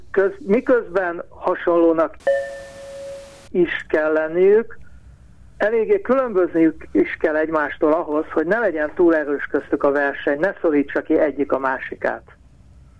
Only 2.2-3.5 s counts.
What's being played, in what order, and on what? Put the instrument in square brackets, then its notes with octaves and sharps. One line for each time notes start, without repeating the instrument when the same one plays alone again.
[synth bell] C#5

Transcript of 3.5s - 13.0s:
is kell lenniük, eléggé különbözniük is kell egymástól ahhoz, hogy ne legyen túl erős köztük a verseny, ne szorítsa ki egyik a másikát.